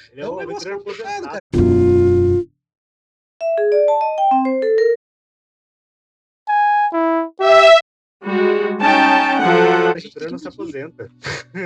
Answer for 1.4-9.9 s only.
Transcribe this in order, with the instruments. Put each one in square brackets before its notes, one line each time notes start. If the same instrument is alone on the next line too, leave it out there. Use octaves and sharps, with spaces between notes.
[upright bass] E1 F#2 [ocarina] F4
[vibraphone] E5
G#4
D5
A5
D#5
G5
C4
C5
A4
A#4
[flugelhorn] G#5
E4
[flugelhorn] G4 [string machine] E5
[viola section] G3 G#3 F#4
C#4 D#4 G5 A5
F3 F#3 A4 F#5